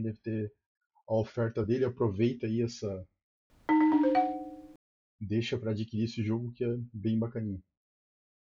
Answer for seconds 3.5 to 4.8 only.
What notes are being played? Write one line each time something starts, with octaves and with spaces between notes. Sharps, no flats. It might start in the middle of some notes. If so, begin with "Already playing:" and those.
D#4
D#4
D4
C5
F#5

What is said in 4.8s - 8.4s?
Deixa para adquirir esse jogo que é bem bacaninho.